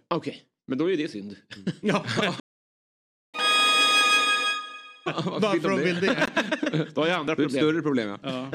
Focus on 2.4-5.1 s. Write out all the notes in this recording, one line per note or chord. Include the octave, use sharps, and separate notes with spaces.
D#6 G#6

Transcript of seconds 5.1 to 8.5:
Varför vill de det? vill det. Då har jag andra Det problem. större problem ja.